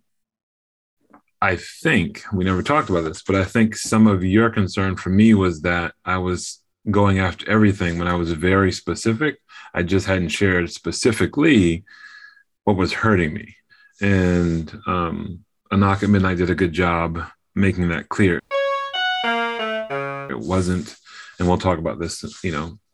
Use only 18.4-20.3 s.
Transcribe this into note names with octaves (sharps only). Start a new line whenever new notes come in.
C#5
F#5
A#3
A3
C#3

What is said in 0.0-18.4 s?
I think we never talked about this, but I think some of your concern for me was that I was going after everything when I was very specific. I just hadn't shared specifically what was hurting me. And um, a knock at midnight did a good job making that clear.